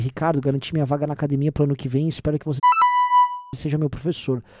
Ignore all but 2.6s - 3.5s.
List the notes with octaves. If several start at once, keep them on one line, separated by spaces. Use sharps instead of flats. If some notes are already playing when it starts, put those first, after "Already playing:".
B5
E6
B5